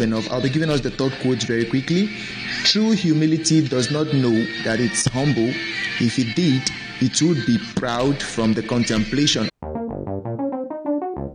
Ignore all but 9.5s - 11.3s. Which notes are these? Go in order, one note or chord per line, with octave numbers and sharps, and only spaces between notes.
D#2
A#3
G1
G2
A#2
C#4
C4
D#4
D4
F#4
C#2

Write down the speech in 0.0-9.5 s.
enough. I'll be giving us the third quote very quickly. True humility does not know that it's humble. If it did, it would be proud from the contemplation